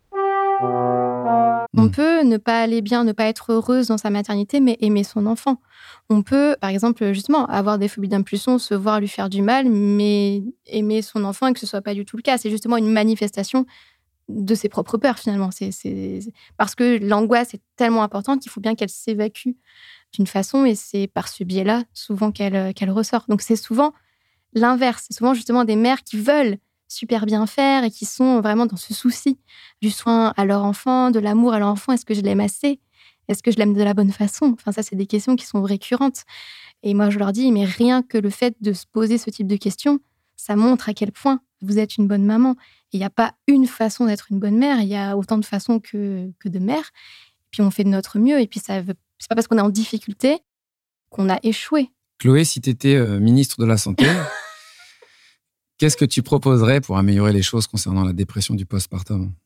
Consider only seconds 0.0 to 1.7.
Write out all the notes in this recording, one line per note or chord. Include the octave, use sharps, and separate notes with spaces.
G4
B2
A#3